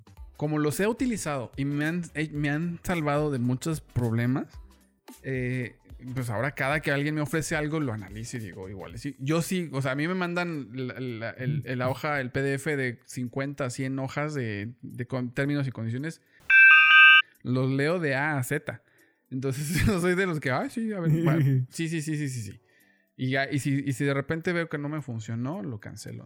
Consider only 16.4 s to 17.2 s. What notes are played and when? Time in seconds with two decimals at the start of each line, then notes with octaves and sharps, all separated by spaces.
16.50 G6 D7 E7
16.70 D#6 D#7 F7
16.90 G6 E7 F#7